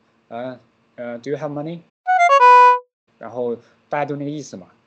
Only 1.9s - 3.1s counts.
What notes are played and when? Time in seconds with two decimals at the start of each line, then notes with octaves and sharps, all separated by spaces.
2.08 F#5
2.18 F5
2.29 C#5
2.40 B4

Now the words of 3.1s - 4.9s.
然后大家都那个意思嘛，